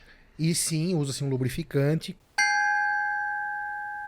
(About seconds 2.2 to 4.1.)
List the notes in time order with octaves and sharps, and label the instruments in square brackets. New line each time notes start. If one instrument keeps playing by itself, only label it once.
[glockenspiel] G#5 G6 G#6 C7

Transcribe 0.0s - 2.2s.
E sim, usa-se um lubrificante,